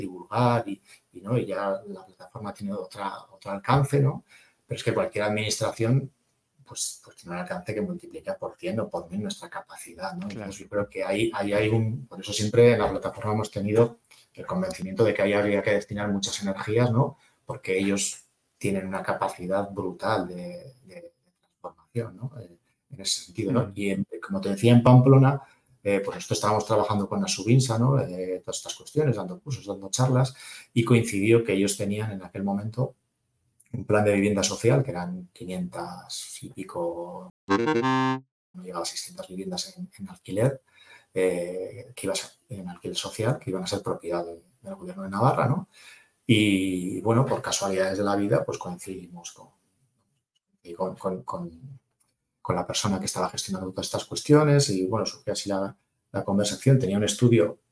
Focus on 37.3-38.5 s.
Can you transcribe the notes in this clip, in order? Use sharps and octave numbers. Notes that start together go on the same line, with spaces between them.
G2
A#2
D#3
A#2
C3